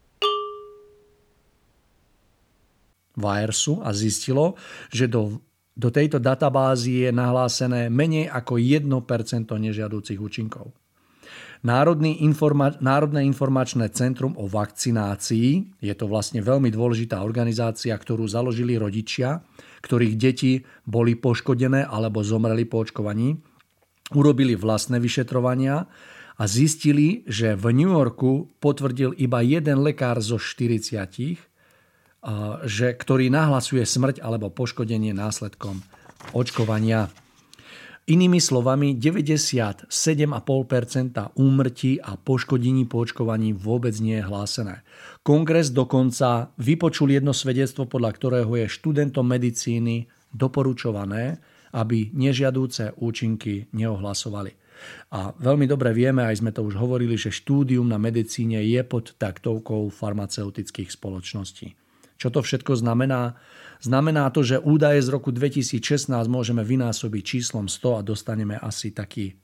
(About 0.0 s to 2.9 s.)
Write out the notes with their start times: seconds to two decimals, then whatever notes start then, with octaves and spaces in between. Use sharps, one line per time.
0.22 G#4 D6 G7